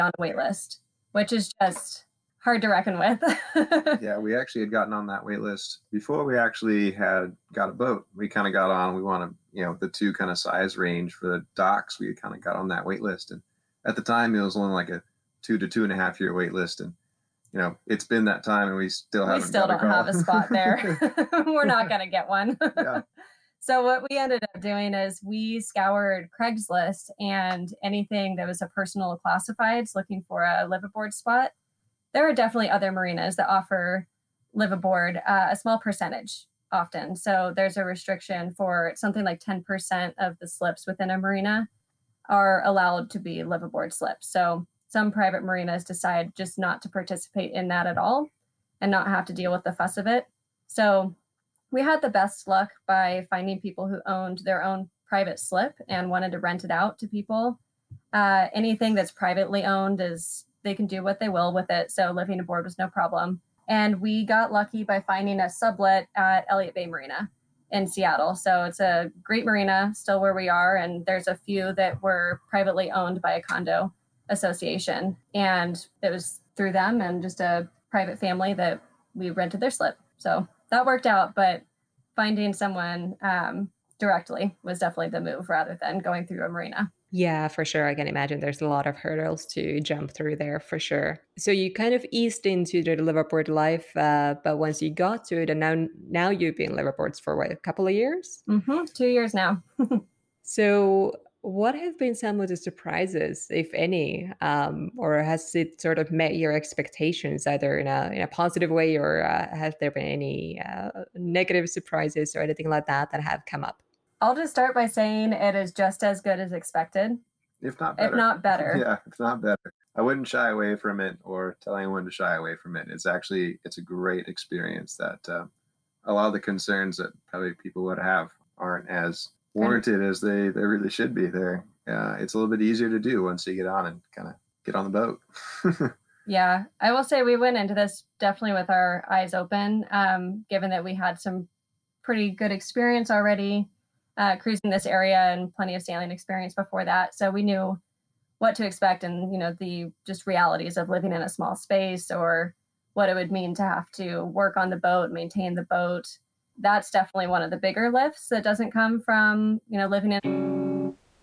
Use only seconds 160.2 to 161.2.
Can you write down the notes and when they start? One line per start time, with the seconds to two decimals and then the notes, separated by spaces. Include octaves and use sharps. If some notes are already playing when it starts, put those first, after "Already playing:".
160.24 C#3 F#3 G3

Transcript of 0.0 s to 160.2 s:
on a wait list, which is just hard to reckon with. yeah, we actually had gotten on that wait list before we actually had got a boat. We kind of got on, we wanted, you know, the two kind of size range for the docks. We kind of got on that wait list. And at the time, it was only like a two to two and a half year wait list. And you know, it's been that time and we still haven't. We still don't have a spot there. We're not going to get one. yeah. So what we ended up doing is we scoured Craigslist and anything that was a personal classifieds looking for a live aboard spot. There are definitely other marinas that offer live aboard uh, a small percentage often. So there's a restriction for something like 10% of the slips within a marina are allowed to be live aboard slips. So some private marinas decide just not to participate in that at all and not have to deal with the fuss of it. So we had the best luck by finding people who owned their own private slip and wanted to rent it out to people. Uh, anything that's privately owned is they can do what they will with it. So living aboard was no problem. And we got lucky by finding a sublet at Elliott Bay Marina in Seattle. So it's a great marina, still where we are. And there's a few that were privately owned by a condo association. And it was through them and just a private family that we rented their slip. So that worked out. But finding someone um, directly was definitely the move rather than going through a marina. Yeah, for sure. I can imagine there's a lot of hurdles to jump through there for sure. So you kind of eased into the liveaboard life, uh, but once you got to it, and now now you've been liveaboards for what a couple of years? Mm-hmm, two years now. so what have been some of the surprises, if any, um, or has it sort of met your expectations, either in a in a positive way, or uh, have there been any uh, negative surprises or anything like that that have come up? I'll just start by saying it is just as good as expected, if not better. If not better, yeah, if not better. I wouldn't shy away from it or tell anyone to shy away from it. It's actually it's a great experience that uh, a lot of the concerns that probably people would have aren't as warranted as they they really should be there. Uh, it's a little bit easier to do once you get on and kind of get on the boat. yeah, I will say we went into this definitely with our eyes open, um, given that we had some pretty good experience already uh, cruising this area and plenty of sailing experience before that. So we knew what to expect and you know the just realities of living in a small space or what it would mean to have to work on the boat, maintain the boat. That's definitely one of the bigger lifts that doesn't come from you know living in